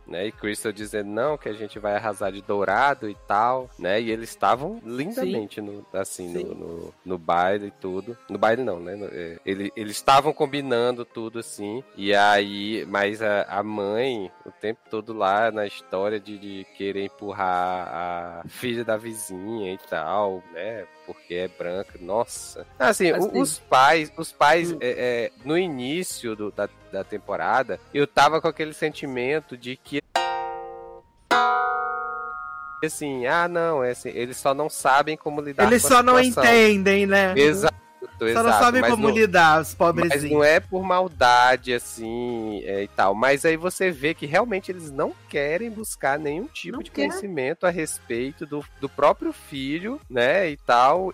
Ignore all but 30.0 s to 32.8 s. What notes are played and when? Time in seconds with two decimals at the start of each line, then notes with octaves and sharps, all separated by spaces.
30.16 F3 A#4 G5 A#5
31.31 A#3 G#4 B4 F#5 C#6 D#6 F6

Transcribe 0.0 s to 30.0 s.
Né? E Crystal dizendo não, que a gente vai arrasar de dourado e tal, né? E eles estavam lindamente no, assim, Sim. no, no, no baile e tudo. No baile não, né? No- é, ele- eles estavam combinando tudo assim. E aí, mas a, a mãe, o tempo todo lá na história de, de querer empurrar a filha da vizinha e tal, né? Porque é branca, nossa. Assim, o- Assim. os pais, os pais, Hum. é, é, no início do- da, da temporada, eu tava com aquele sentimento de que,